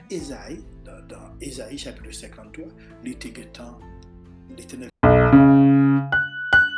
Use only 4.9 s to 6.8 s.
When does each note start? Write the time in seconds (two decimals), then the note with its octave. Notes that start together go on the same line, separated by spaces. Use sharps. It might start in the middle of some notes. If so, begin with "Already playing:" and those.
5.03 B1
5.32 C#3
6.12 F#6
6.53 F#6